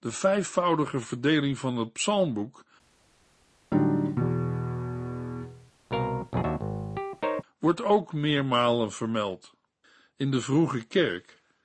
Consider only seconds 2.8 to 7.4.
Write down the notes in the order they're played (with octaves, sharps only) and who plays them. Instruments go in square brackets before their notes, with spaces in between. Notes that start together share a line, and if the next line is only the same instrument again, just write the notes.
[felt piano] A2 D3 F#3 G3 D4 D#4
E2 B2
[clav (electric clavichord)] C2 B2 A#4 F5
B1 F2 B2 G#4
D#2 D4 F#4 E5
G#1
G4
D#4 A#4 C5 C#5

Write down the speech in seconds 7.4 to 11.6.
wordt ook meermalen vermeld. In de vroege kerk